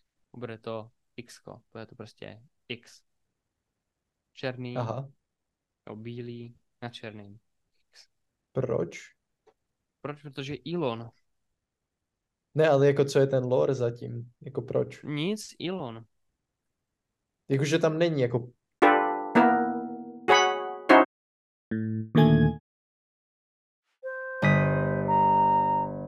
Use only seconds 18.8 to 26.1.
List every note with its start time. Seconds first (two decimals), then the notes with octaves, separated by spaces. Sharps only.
18.82 D4 F4 G4 A4 B4
19.35 A#3 B3 E4 A#4
20.28 F#4 G#4 C#5 F#5 B5
20.89 C#4 D#4 E4 F#4 C5 C#5
21.71 A2
22.15 D#2 A#2 D3 A3 G#5 G#6
24.03 C5
24.42 G1 D#6 B6
25.07 A#5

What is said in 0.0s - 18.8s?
Bude to X, bude to prostě X. Černý, Aha. nebo bílý na černým. Proč? Proč? Protože Elon. Ne, ale jako co je ten lore zatím? Jako proč? Nic, Elon. Jakože tam není jako,